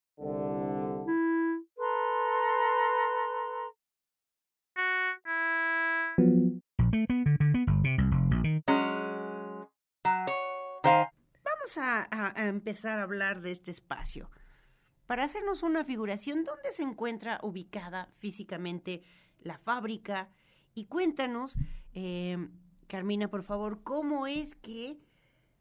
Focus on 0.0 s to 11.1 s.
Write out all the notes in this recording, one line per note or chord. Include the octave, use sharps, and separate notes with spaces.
C2 D3
E4
A4 B4 A#5 C6
F#4
E4
F3 F#3 B3
A#1
A3
B3
D3
D3
B3
G1
C3
C2
F1
A#1
D#3
F#3 G#3 C#4
F#3
C#5
D#3 C5 F5 G#5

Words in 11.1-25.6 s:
vamos a, a empezar a hablar de este espacio. Para hacernos una figuración, ¿dónde se encuentra ubicada físicamente la fábrica? Y cuéntanos, eh, Carmina, por favor, cómo es que